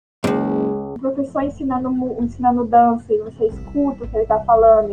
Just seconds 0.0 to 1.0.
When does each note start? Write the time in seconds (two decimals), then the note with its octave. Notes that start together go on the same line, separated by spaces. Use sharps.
0.24 F#1 C#2 F#2 G#3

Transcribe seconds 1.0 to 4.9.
professor ensinando, ensinando dança e você escuta o que ele está falando.